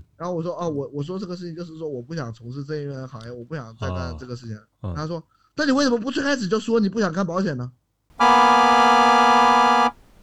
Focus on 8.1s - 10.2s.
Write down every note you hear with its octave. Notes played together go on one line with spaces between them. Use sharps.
A#3 B3 G#5 B5 D6 F6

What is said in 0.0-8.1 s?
然后我说，哦，我我说这个事情就是说我不想从事这一行业，我不想再干这个事情。他说，那你为什么不最开始就说你不想干保险呢？